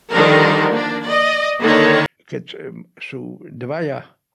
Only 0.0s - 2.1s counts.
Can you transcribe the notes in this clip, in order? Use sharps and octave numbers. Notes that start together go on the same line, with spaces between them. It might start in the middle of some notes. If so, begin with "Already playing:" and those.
D3 D#3 F3 G3 D4 A#4
A#3 D4
D5 D#5
D3 D#3 A#3 C#5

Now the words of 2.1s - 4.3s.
keď sú dvaja